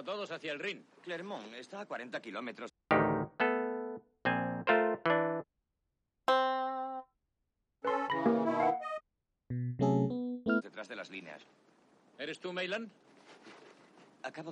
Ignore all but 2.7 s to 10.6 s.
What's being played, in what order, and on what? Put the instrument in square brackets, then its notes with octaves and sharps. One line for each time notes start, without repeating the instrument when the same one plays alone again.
[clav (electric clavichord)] A1 D2 D#3 D#4 G4 C#5
A3 B3 A4
A#1 C4 G#5
A3 F4 A#4 C5
E3 D4
[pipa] C4
[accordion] C#4 A4 [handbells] B4 C6
[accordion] C#3 E3 [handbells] B5 A#6
[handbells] A#3 G4 A#4
[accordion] B2 D#3 E4
[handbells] F5 F#5
[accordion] D#5
[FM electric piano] B2
C3 F#3 A3 C#4 G#4 A4
B3
A3 B3 E4 F6